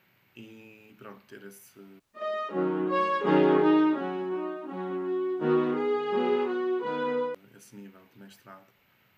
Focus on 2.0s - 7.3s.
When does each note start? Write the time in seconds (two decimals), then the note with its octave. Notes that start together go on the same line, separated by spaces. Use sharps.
2.17 D#5
2.52 D#3 F#3 C#4
2.88 C#5
3.24 D#3 F#3 C#4 G#4
3.61 D#4
3.96 F#3 C#4 F#4
4.33 D#4
4.68 F#3 C#4 F#4
5.03 F#4
5.40 D#3 B3 F#4
5.75 G#4
6.11 F#3 B3
6.48 F#4
6.83 D#3 B3 B4